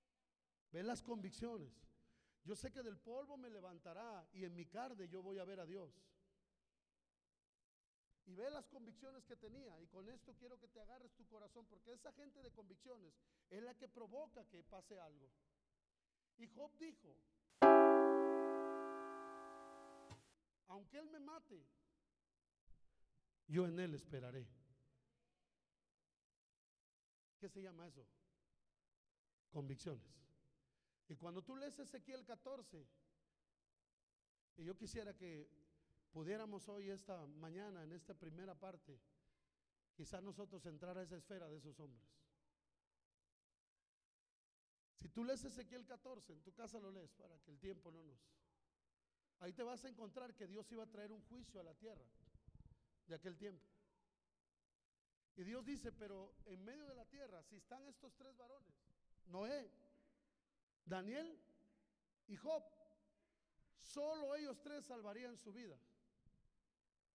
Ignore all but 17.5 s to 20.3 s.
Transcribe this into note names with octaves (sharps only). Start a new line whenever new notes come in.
C#4 E4 G4 E5 G#5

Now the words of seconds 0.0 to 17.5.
¿Ven las convicciones? Yo sé que del polvo me levantará y en mi carne yo voy a ver a Dios. Y ve las convicciones que tenía. Y con esto quiero que te agarres tu corazón, porque esa gente de convicciones es la que provoca que pase algo. Y Job dijo,